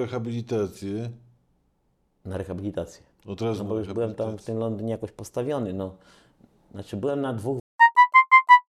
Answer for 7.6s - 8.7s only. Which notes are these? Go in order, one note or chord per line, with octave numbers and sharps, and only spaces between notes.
A#5
B5
C6
C6
B5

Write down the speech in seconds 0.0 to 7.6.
rehabilitację? na rehabilitację. Razu No bo już byłem tam w tym Londynie jakoś postawiony. No. Znaczy byłem na dwóch